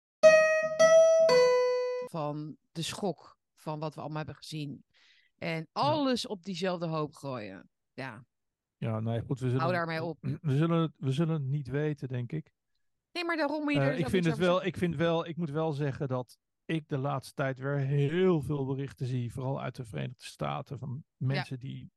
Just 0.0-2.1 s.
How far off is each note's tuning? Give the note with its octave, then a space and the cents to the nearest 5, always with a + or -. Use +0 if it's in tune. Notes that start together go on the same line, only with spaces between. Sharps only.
D#5 +20
E5 -25
B4 +15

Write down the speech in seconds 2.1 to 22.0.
Van de schok van wat we allemaal hebben gezien. En alles op diezelfde hoop gooien. Ja. Ja, nee, goed. We zullen, Hou daarmee op. We zullen, het, we zullen het niet weten, denk ik. Nee, maar daarom... Uh, ik, vind het wel, ik vind wel, ik moet wel zeggen dat ik de laatste tijd weer heel veel berichten zie, vooral uit de Verenigde Staten, van mensen die